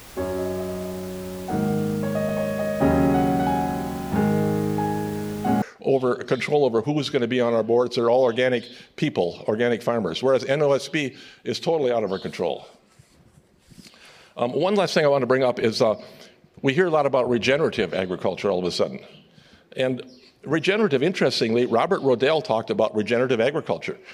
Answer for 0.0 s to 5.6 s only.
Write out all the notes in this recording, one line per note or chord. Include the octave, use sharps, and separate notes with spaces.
F#2 F#3 C#4 C#5
D#5
D#5
G#2 D#3 A#3 D#4 F#5
C#5
D#5
D#5
C#5
D#5
D#2 C#3 F#3 C#4 D#5
F#5
F#5
G#5
G#2 D#3 G#3
G#5
A#2 G#3 C#4 F#5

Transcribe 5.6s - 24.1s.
over control over who's going to be on our boards. They're all organic people, organic farmers, whereas NOSB is totally out of our control. Um, one last thing I want to bring up is uh, we hear a lot about regenerative agriculture all of a sudden. And regenerative, interestingly, Robert Rodale talked about regenerative agriculture.